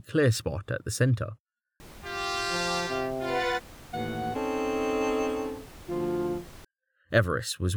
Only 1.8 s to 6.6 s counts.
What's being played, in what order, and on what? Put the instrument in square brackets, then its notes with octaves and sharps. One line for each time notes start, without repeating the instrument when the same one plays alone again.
[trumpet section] F4 G4
[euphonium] F3
C3
[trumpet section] F4 [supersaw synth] B4 F#5 A6
[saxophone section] D#2 A2 E3 F#5
C4 C#4 D#4 A4
D2 F3 F4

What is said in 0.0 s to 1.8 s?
clear spot at the centre.